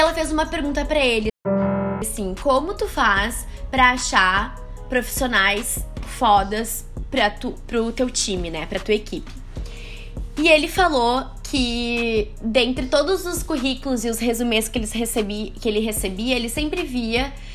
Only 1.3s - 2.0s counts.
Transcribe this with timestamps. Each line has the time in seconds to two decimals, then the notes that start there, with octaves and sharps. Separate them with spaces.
1.45 F1 G3
1.61 F1